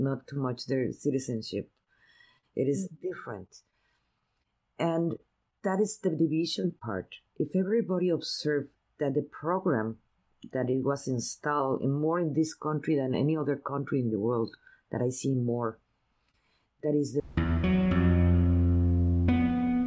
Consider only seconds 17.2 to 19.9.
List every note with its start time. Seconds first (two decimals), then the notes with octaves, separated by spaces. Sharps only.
17.37 E2
17.64 F#3
17.91 F2
19.28 B3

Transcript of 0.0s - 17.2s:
not too much their citizenship. It is mm-hmm. different, and that is the division part. If everybody observed that the program that it was installed in more in this country than any other country in the world that I see more, that is the